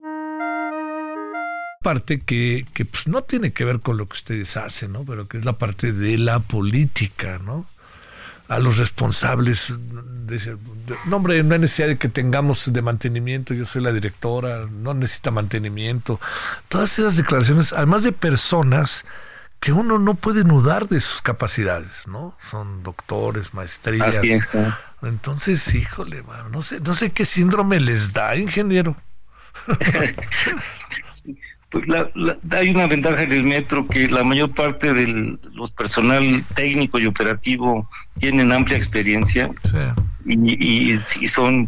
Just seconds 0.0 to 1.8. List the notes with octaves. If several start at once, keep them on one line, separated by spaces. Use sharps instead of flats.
D#4
F5
D#5
G#4
F5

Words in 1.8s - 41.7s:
parte que, que pues, no tiene que ver con lo que ustedes hacen, ¿no? Pero que es la parte de la política, ¿no? a los responsables. De, no, hombre, no hay necesidad de que tengamos de mantenimiento. Yo soy la directora, no necesita mantenimiento. Todas esas declaraciones, además de personas que uno no puede dudar de sus capacidades, ¿no? Son doctores, maestrías. Entonces, híjole, no sé, no sé qué síndrome les da, ingeniero. pues la, hay una ventaja en el metro que la mayor parte del los personal técnico y operativo tienen amplia experiencia y, y, son